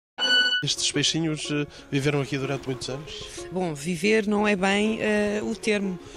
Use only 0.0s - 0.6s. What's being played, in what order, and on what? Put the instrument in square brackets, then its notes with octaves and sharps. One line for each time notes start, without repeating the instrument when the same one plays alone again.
[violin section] F#6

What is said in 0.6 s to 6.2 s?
estes peixinhos eh, viveram aqui durante muitos anos? Bom, viver não é bem uh, o termo,